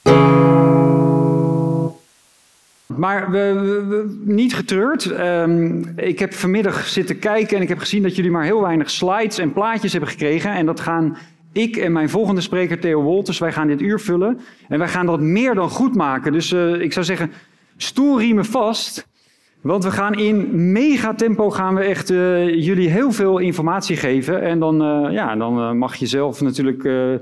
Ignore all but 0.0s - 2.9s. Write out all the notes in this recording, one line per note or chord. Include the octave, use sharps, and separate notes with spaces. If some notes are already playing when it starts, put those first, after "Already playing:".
C#3 E3 G#4